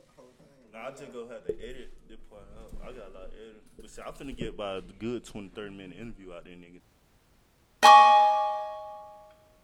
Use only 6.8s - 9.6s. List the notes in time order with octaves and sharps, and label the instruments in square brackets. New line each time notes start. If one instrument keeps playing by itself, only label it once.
[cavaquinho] D#5 G#5 C#6 D6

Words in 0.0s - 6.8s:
Nah, I just gonna have to edit this part out. I got a lot of editing. But see, I'm finna get by a good 20, 30 minute interview out there, nigga,